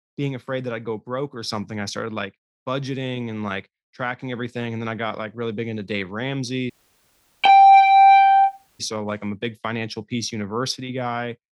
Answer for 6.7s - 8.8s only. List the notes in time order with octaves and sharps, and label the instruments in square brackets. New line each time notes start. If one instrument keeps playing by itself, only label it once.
[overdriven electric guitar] G5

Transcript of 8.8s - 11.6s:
So like I'm a big financial peace university guy.